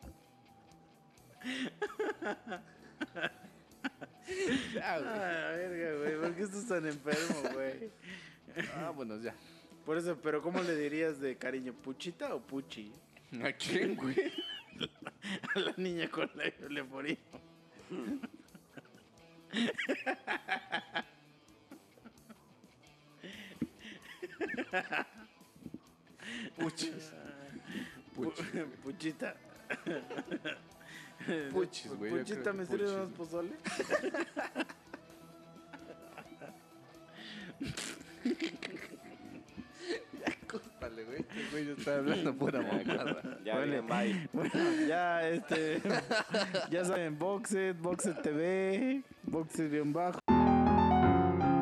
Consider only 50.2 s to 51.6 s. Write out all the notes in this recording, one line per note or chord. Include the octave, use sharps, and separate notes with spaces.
E2 B2 G#3 A5
G#5
G5
E2 B2 G#3 G#5
A5
F#5
F#2 C#3 F3
C#3 F3 G5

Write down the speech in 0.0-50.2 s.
Ya, güey. Ah, verga, güey, ¿por qué estás tan enfermo, güey? Vámonos ya. Por eso, pero ¿cómo le dirías de cariño? ¿Puchita o Puchi? ¿A quién, güey? A la niña con la leporino. Puchis. Puchis. Pu- Puchita. Puchis, güey, Puchita, ¿me puchis, unos pozole? Córtale, güey. Este güey yo estaba hablando pura mamada. Ya, bien, bye. Bueno, ya, este. ya saben, Boxet, Boxet TV, Boxet bien bajo.